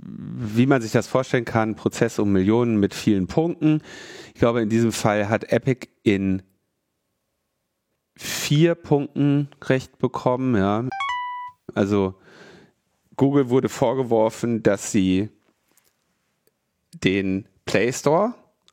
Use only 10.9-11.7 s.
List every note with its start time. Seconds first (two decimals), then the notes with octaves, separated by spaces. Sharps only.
10.92 G5
11.00 C#6
11.09 B5